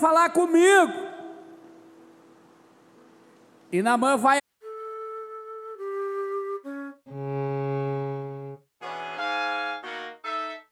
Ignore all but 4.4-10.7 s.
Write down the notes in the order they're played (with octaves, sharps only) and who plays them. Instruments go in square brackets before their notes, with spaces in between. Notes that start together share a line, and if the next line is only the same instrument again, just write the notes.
[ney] A4
G4
C#4
[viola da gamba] C#3
[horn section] B2 E3 B3 C#4 D4 G#4
G#2 F5 G#5
B2 A#3 D#4 F#4
D#4 A4 E5